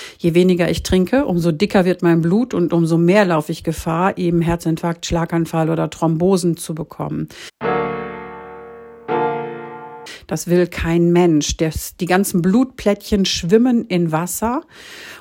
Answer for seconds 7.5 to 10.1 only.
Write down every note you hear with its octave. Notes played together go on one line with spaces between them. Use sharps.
D2 D3 F#3 A#3
D3 F3 A#3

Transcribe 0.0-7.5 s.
Je weniger ich trinke, umso dicker wird mein Blut und umso mehr laufe ich Gefahr, eben Herzinfarkt, Schlaganfall oder Thrombosen zu bekommen.